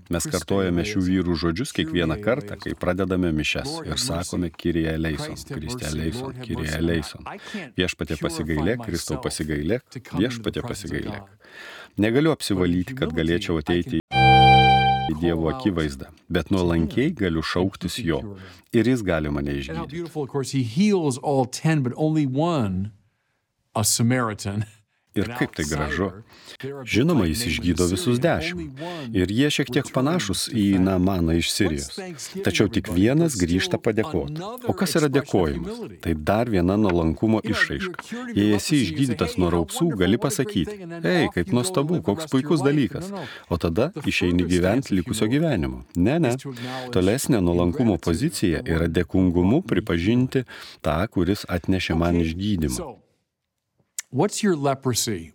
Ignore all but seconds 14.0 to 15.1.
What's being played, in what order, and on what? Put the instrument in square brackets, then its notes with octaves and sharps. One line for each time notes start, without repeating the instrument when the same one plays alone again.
[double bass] C2 [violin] G5